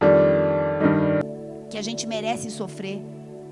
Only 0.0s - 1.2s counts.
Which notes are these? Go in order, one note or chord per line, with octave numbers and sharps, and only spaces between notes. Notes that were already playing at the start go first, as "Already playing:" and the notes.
F2 D#3 G3 D4
G2 D#3 G3 D#4